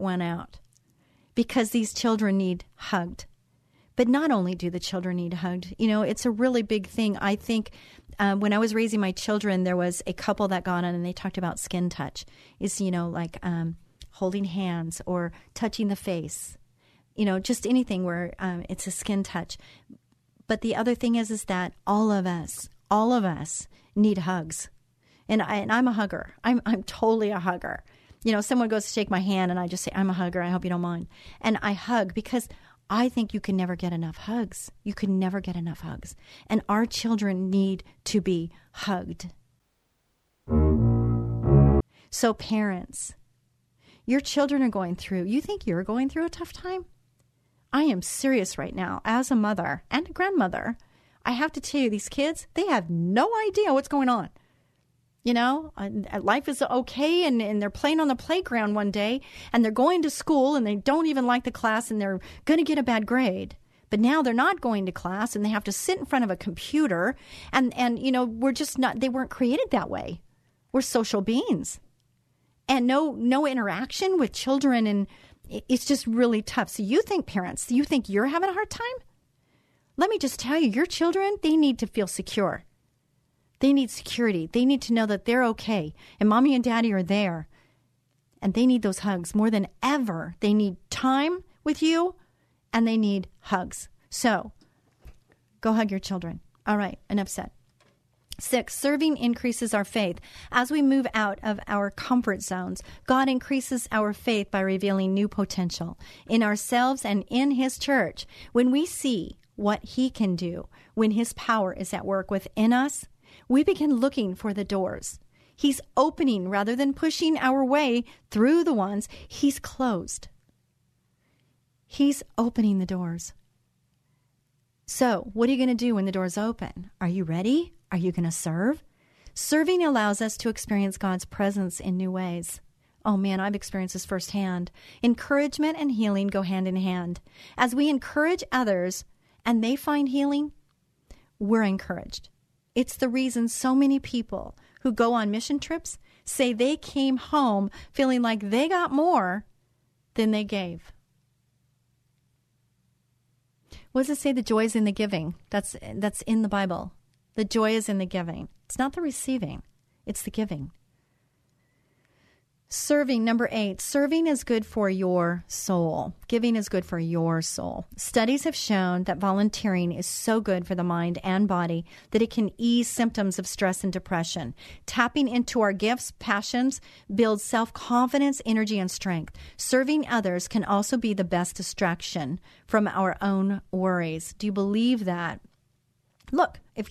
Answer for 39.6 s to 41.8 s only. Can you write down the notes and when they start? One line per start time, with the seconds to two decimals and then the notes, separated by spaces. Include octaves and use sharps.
40.48 D#2
40.78 A#1
41.45 C#2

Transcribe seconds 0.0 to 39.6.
went out because these children need hugged. But not only do the children need hugged, you know, it's a really big thing. I think um, when I was raising my children, there was a couple that got on and they talked about skin touch. Is, you know, like um, holding hands or touching the face, you know, just anything where um, it's a skin touch. But the other thing is, is that all of us, all of us need hugs. And, I, and I'm a hugger. I'm, I'm totally a hugger. You know, someone goes to shake my hand and I just say, I'm a hugger. I hope you don't mind. And I hug because I think you can never get enough hugs. You can never get enough hugs. And our children need to be hugged.